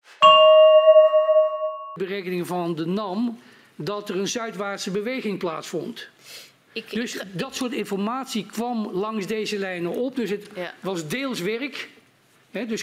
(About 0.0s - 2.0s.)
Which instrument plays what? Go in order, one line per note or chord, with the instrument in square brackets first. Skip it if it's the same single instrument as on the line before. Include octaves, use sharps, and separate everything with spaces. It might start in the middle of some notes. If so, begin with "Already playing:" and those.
[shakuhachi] D#5 [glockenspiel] C#6 F7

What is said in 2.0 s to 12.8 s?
berekeningen van de NAM dat er een zuidwaartse beweging plaatsvond. Ik, dus dat soort informatie kwam langs deze lijnen op. Dus het ja. was deels werk, dus